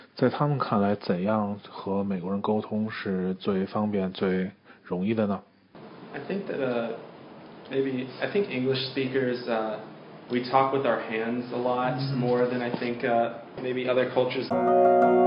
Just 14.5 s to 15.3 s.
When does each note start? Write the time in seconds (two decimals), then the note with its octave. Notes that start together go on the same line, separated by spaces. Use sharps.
14.51 B2 F#3 F5
14.67 D#5
14.85 F5
15.01 B2 F#3 F5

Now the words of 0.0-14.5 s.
在他们看来，怎样和美国人沟通是最方便、最容易的呢？I think that uh, maybe I think English speakers uh, we talk with our hands a lot more than I think uh, maybe other cultures